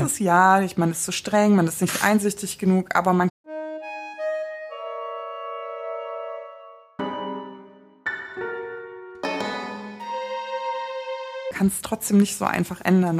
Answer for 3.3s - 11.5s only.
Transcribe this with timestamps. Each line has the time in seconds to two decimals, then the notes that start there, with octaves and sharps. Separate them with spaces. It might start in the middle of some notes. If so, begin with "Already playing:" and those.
3.47 D#4
3.82 G#5
4.19 D#5
4.72 A#4 C#5 D5 E5
6.99 G3 C4 D#4 G#4 D5 B5
8.06 F#6 A6
8.37 F#4 A#4
9.23 F#3 A4 D#5
9.40 G#3 B3
9.99 C5 A#5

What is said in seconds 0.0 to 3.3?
weiß es ja, ich, man ist zu streng, man ist nicht einsichtig genug, aber man